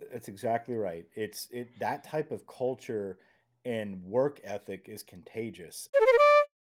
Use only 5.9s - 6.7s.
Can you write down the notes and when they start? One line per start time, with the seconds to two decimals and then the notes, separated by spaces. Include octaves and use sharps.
5.94 C#5
6.00 A4
6.06 C5
6.12 A#4
6.19 D5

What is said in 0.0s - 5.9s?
that's exactly right. It's it that type of culture and work ethic is contagious.